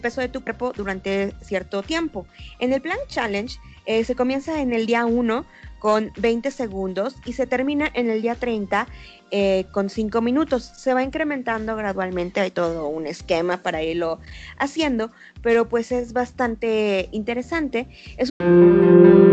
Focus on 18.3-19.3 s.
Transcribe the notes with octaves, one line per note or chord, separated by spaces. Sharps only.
F3
G3
F3
G3